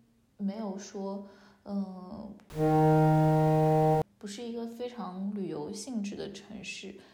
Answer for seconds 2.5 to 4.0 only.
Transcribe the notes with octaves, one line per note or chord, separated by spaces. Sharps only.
D#3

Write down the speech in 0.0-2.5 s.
没有说，嗯，